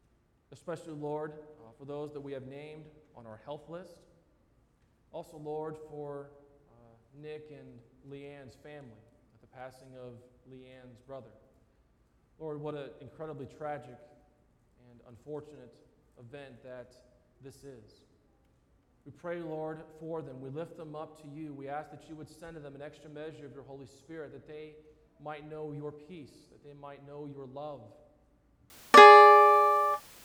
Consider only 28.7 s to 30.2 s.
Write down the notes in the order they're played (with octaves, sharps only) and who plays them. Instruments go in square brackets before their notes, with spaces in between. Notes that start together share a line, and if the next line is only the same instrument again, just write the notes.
[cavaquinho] G#4 D5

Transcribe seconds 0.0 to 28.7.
especially, Lord, uh, for those that we have named on our health list. Also, Lord, for uh, Nick and Leanne's family at the passing of Leanne's brother. Lord, what an incredibly tragic and unfortunate event that this is. We pray, Lord, for them. We lift them up to you. We ask that you would send to them an extra measure of your Holy Spirit, that they might know your peace, that they might know your love.